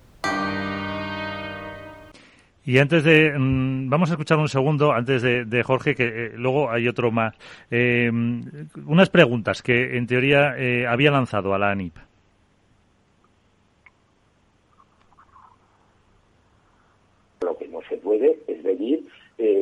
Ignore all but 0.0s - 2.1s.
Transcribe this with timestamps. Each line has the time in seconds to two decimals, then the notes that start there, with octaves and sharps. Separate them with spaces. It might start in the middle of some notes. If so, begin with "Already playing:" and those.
0.24 G2 D#3 D#4 G4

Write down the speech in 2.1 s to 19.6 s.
Y antes de, mm, vamos a escuchar un segundo, antes de, Jorge, que eh, luego hay otro más. Eh, unas preguntas que en teoría eh, había lanzado a la ANIP. Lo que no se puede es venir